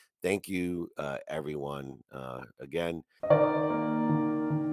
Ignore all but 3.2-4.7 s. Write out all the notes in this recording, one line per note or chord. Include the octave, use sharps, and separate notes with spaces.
D#5
D#3 A#4 D5
A#3
D#3
D#3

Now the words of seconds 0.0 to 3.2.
thank you, uh, everyone. Uh, again,